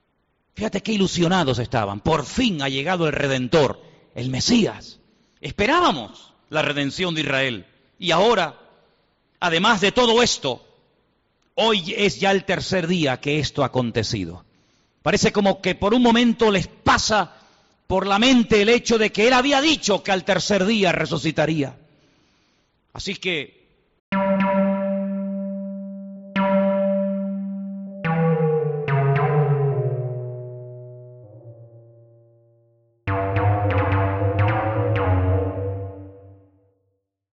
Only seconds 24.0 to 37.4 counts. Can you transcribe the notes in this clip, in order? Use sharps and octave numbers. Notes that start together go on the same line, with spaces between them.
G3
G3
G3
E3
D#3
D3
C#3
D3
D#3
D3
C#3
B2
G#2
A2
A#2
G2
G#2
G2
F#2
G2
G2
G#2
G#2
A2
G2
G2
F#2
G2